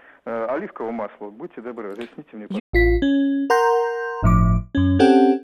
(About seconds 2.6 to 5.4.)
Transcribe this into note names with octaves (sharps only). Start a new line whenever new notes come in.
A1 F4 B6
C#4
A#4 F#5 A#5 C6 G6
G1 A2 F3 D6
F#2 C#4
C4 C#4 G4 A4 F#5